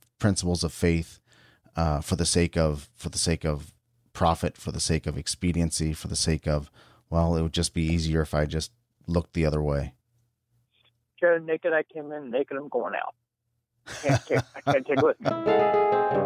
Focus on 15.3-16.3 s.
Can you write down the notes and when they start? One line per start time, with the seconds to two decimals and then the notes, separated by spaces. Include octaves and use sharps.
15.31 E4
15.46 G#3 A4 F5 F#5
15.59 G#4 E5
15.74 G#4
15.92 C4
16.11 G2 C#3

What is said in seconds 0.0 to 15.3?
principles of faith uh, for the sake of for the sake of profit, for the sake of expediency, for the sake of well, it would just be easier if I just looked the other way. Joe, naked I came in, naked I'm going out. I can't, take, I can't take it with me.